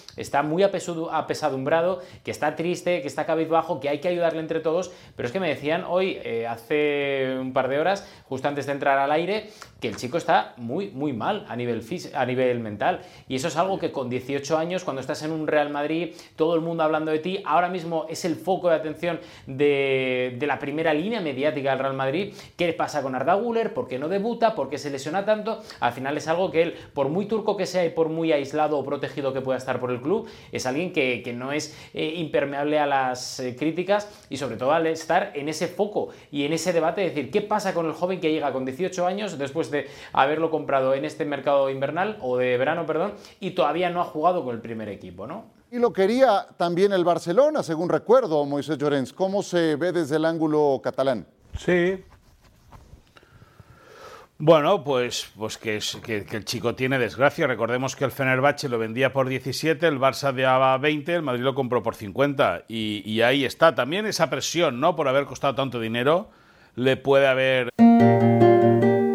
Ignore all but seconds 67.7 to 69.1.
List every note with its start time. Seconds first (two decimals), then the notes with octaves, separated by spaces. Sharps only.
67.79 A#3
68.00 A#2 G4
68.20 A#2
68.40 G3 F4
68.61 A#2
68.81 A#3 G4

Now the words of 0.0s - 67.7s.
está muy apesadumbrado, que está triste, que está cabizbajo, que hay que ayudarle entre todos. Pero es que me decían hoy, eh, hace un par de horas, justo antes de entrar al aire, que el chico está muy, muy mal a nivel, a nivel mental. Y eso es algo que con 18 años, cuando estás en un Real Madrid, todo el mundo hablando de ti, ahora mismo es el foco de atención de, la primera línea mediática del Real Madrid. ¿Qué pasa con Arda Güler? ¿Por qué no debuta? ¿Por qué se lesiona tanto? Al final es algo que él, por muy turco que sea y por muy aislado o protegido que pueda estar por el club, es alguien que, no es eh, impermeable a las eh, críticas y sobre todo al estar en ese foco y en ese debate de decir, ¿qué pasa con el joven que llega con 18 años después de haberlo comprado en este mercado invernal o de verano, perdón, y todavía no ha jugado con el primer equipo, ¿no? Y lo quería también el Barcelona, según recuerdo, Moisés Llorens. ¿Cómo se ve desde el ángulo catalán? Sí. Bueno, pues, pues que, que, el chico tiene desgracia. Recordemos que el Fenerbahce lo vendía por 17, el Barça de 20, el Madrid lo compró por 50. Y, y, ahí está. También esa presión, ¿no? Por haber costado tanto dinero, le puede haber.